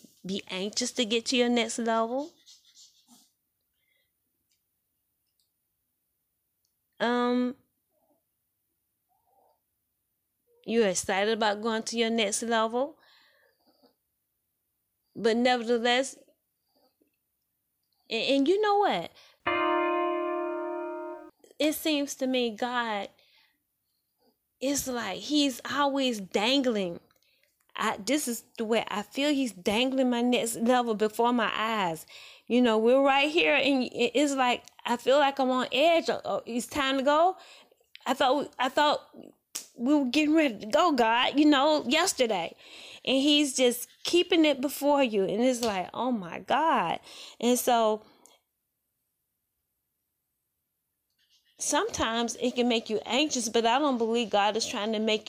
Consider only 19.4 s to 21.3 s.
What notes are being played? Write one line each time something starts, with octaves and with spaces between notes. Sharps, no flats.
D#4 F4 D5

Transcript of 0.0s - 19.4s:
be anxious to get to your next level, um, you're excited about going to your next level. But nevertheless, and, and you know what?